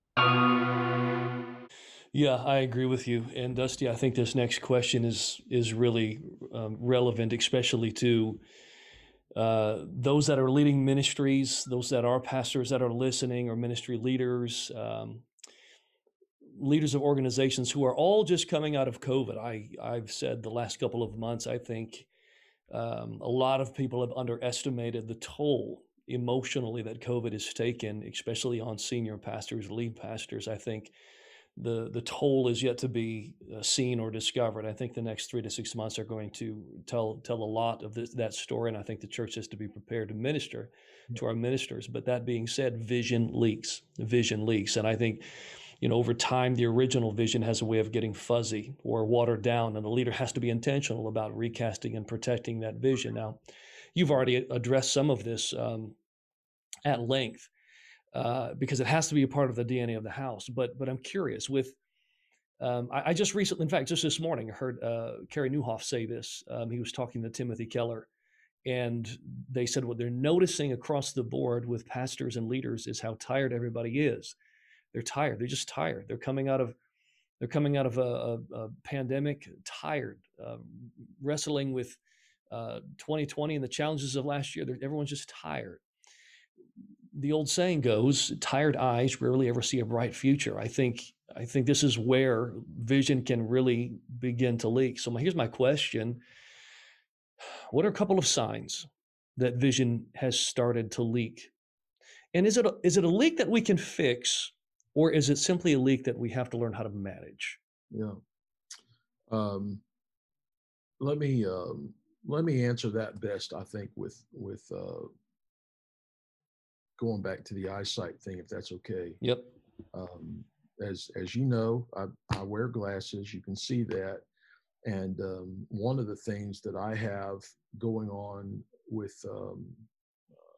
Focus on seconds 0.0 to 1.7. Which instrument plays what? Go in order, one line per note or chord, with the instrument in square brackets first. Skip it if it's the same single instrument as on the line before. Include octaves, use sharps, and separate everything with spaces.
[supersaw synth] B2 B3 F4 [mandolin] C#6 D#6 F6